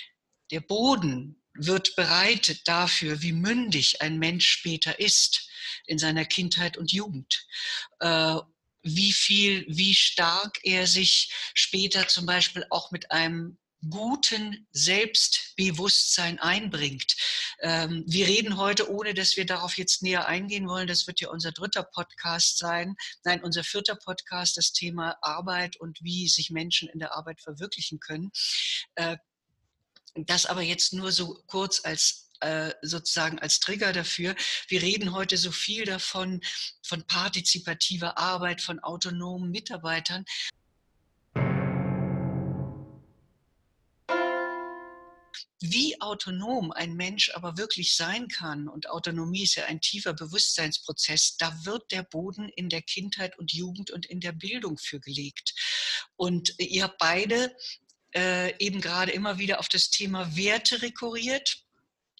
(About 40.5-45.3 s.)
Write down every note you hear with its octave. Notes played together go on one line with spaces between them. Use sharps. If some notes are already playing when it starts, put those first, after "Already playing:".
F#1 D#2 A2 C3
C4 E4 F4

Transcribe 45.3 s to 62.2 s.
Wie autonom ein Mensch aber wirklich sein kann, und Autonomie ist ja ein tiefer Bewusstseinsprozess, da wird der Boden in der Kindheit und Jugend und in der Bildung für gelegt. Und ihr habt beide äh, eben gerade immer wieder auf das Thema Werte rekurriert